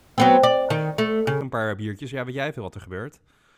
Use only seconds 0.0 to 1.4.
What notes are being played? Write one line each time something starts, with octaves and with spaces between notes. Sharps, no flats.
F#3 B3 C4
D5
D#3
A3
C#3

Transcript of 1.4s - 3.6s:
een paar biertjes. Ja, weet jij veel wat er gebeurt.